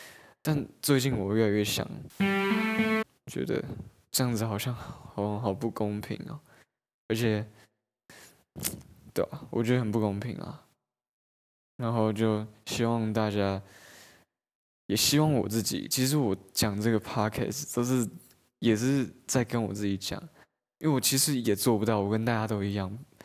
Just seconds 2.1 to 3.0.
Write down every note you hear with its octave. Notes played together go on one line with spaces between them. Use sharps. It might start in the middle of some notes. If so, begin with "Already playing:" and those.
G3
A3
A3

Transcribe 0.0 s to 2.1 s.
但最近我越来越想，